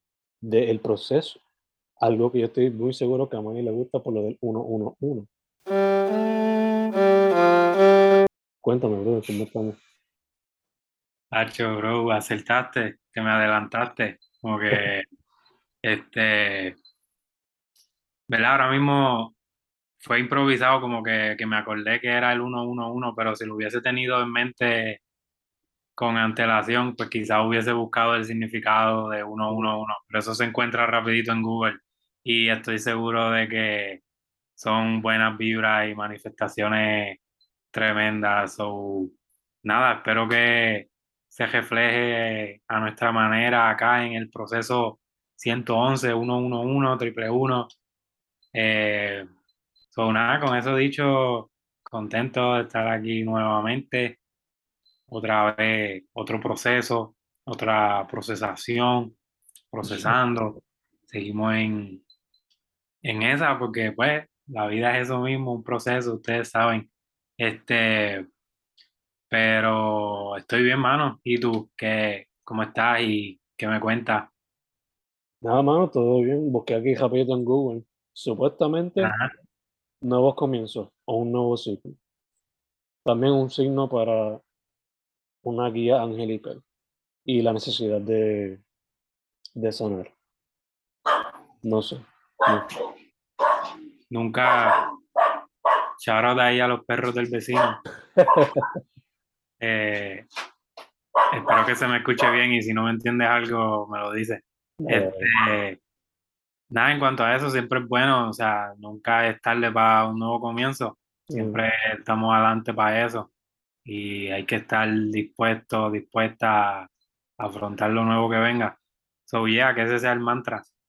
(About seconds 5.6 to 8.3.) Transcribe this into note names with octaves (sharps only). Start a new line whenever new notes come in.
G3
A3
G3
F3
G3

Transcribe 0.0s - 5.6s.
del proceso. Algo que yo estoy muy seguro que a Manny le gusta por lo del 1, 1, 1.